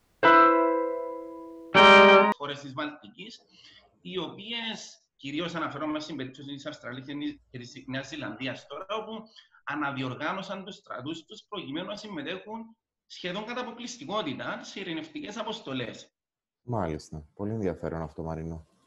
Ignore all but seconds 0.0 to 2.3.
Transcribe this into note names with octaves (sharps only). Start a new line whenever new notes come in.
E4 B4 C5
G3 G#3 G5 A#5